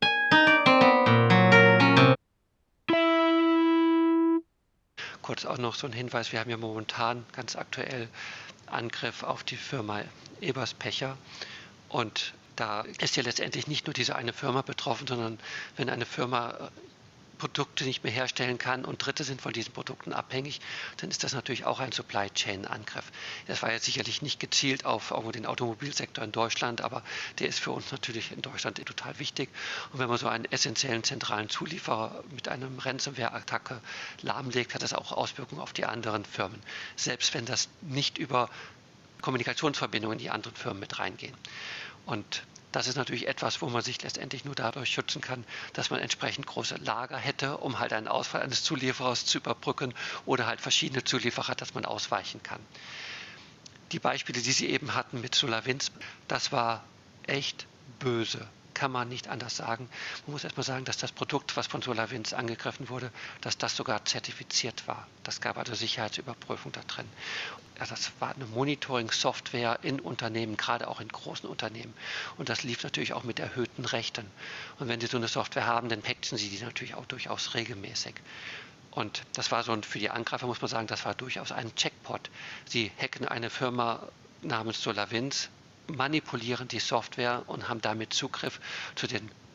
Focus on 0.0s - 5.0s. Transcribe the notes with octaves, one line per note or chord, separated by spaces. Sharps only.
G#5
D#4
D5
C4
B3
A#2
F#3
A#4
C#4
C3
E4 E5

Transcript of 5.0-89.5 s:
kurz auch noch so ein Hinweis. Wir haben ja momentan ganz aktuell Angriff auf die Firma Eberspecher und da ist ja letztendlich nicht nur diese eine Firma betroffen, sondern wenn eine Firma äh, Produkte nicht mehr herstellen kann und Dritte sind von diesen Produkten abhängig, dann ist das natürlich auch ein Supply Chain Angriff. Das war jetzt sicherlich nicht gezielt auf den Automobilsektor in Deutschland, aber der ist für uns natürlich in Deutschland total wichtig. Und wenn man so einen essentiellen zentralen Zulieferer mit einem Ransomware-Attacke lahmlegt, hat das auch Auswirkungen auf die anderen Firmen. Selbst wenn das nicht über Kommunikationsverbindungen in die anderen Firmen mit reingehen. Und das ist natürlich etwas, wo man sich letztendlich nur dadurch schützen kann, dass man entsprechend große Lager hätte, um halt einen Ausfall eines Zulieferers zu überbrücken oder halt verschiedene Zulieferer, dass man ausweichen kann. Die Beispiele, die Sie eben hatten mit SolarWinds, das war echt böse kann man nicht anders sagen. Man muss erstmal sagen, dass das Produkt, was von SolarWinds angegriffen wurde, dass das sogar zertifiziert war. Das gab also Sicherheitsüberprüfung da drin. Ja, das war eine Monitoring-Software in Unternehmen, gerade auch in großen Unternehmen. Und das lief natürlich auch mit erhöhten Rechten. Und wenn Sie so eine Software haben, dann patchen Sie die natürlich auch durchaus regelmäßig. Und das war so, für die Angreifer muss man sagen, das war durchaus ein Checkpot. Sie hacken eine Firma namens SolarWinds, manipulieren die Software und haben damit Zugriff zu den